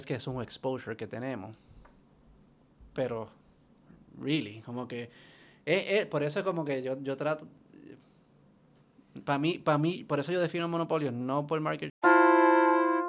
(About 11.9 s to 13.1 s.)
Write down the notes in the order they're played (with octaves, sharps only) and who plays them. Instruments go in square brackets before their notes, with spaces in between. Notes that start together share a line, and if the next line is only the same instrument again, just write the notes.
[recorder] E4 [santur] F4 [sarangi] C5 [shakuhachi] A5